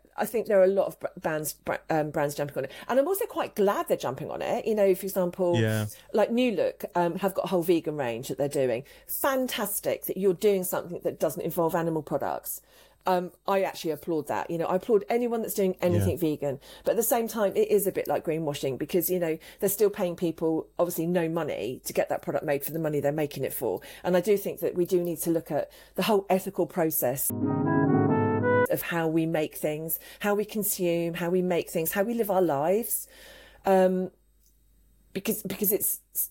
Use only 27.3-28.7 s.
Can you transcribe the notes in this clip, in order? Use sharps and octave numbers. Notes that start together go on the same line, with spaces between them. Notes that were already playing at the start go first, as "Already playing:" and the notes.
Already playing: G#2 B2
C#3 D#4
D#3
C#3
D#3 E4
C#3
D#3 F#4
A2 C#3
G#2 B2 A4
B4